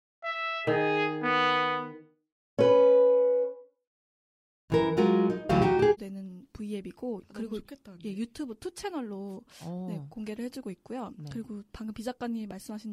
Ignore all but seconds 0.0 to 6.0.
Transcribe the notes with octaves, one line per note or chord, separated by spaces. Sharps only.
E5
D#3 G#4
B3
C#4 B4
F#2 E3 A#4
F#3 G#3 F4 F#4 A#4
D#4
D2 D3 E3 F#3 G4 F5
D#4 F#4 G4
G4 G#4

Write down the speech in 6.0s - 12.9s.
되는 V앱이고 그리고 그리고 좋겠다. 예, 유튜브 two 채널로 어. 네, 공개를 해주고 있고요. 네. 그리고 방금 비 작가님이 말씀하신